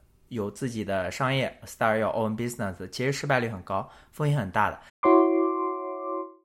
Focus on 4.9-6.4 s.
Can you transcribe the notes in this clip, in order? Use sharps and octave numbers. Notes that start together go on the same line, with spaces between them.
E4 F#4 C#5 C6 D6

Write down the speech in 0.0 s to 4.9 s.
有自己的商业 start your own business，其实失败率很高，风险很大的。